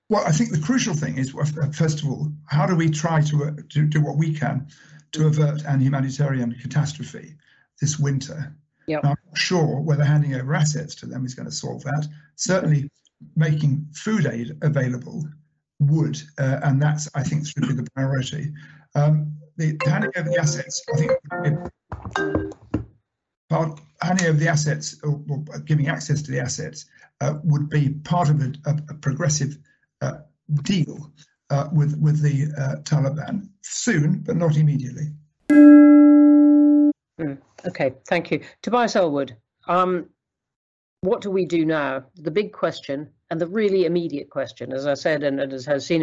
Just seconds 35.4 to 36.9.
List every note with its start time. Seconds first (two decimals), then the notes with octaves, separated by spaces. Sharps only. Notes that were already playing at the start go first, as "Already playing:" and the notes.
35.50 D4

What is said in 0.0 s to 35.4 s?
Well, I think the crucial thing is, first of all, how do we try to, uh, to do what we can to avert an humanitarian catastrophe this winter? Yep. Now, I'm not sure whether handing over assets to them is going to solve that. Certainly, making food aid available would, uh, and that's, I think, should be the priority. Um, the, handing over the assets, I think, it, part, handing over the assets or, or, giving access to the assets uh, would be part of a, a, progressive uh, deal uh, with with the uh, Taliban soon, but not immediately.